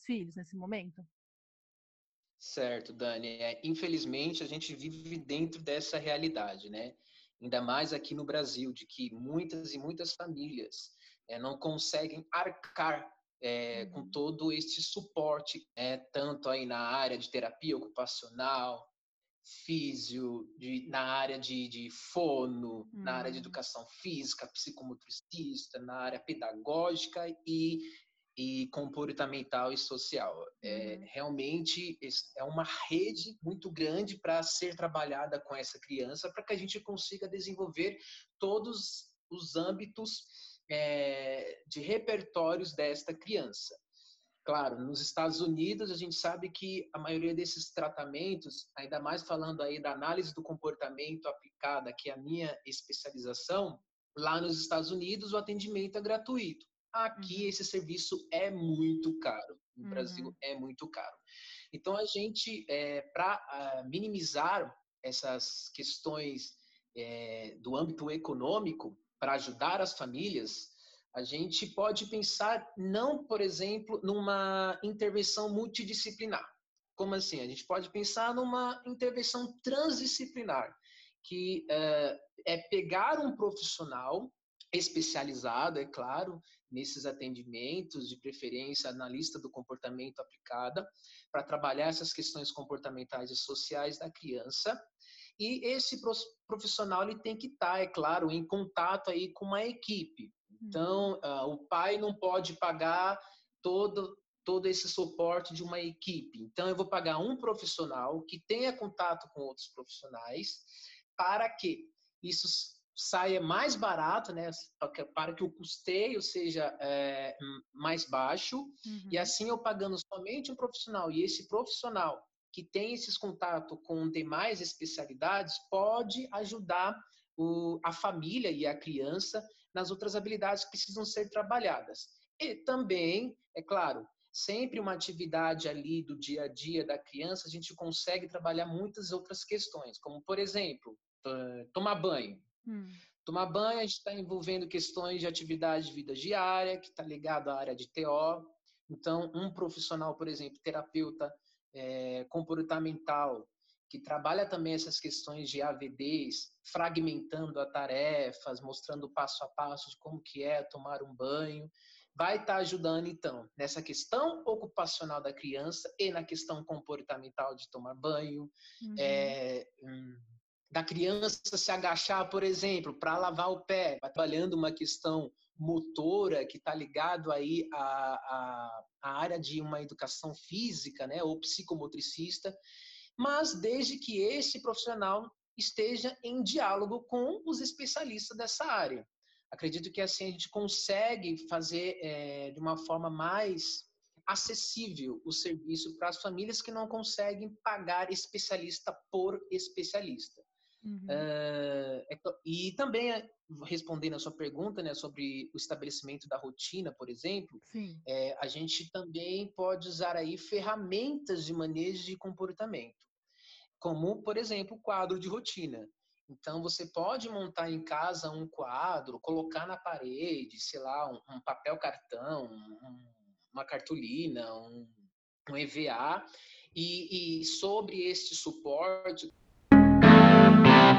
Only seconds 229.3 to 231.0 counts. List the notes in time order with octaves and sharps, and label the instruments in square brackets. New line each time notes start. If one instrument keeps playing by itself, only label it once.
[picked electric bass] E1 G#3 C#4
[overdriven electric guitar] G2 [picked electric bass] E3 B3 [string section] A3
[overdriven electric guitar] C3 G3